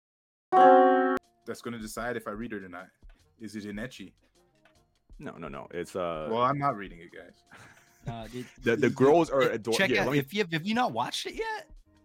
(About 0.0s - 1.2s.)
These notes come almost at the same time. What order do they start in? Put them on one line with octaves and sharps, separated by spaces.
F#4 C4 C#4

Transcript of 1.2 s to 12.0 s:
that's going to decide if I read it or not is it in ecchi? No, no, no. It's uh Well, I'm not reading it, guys. Uh, dude, the, the you- girls are adorable. Check Here, out let me, if you have you not watched it yet.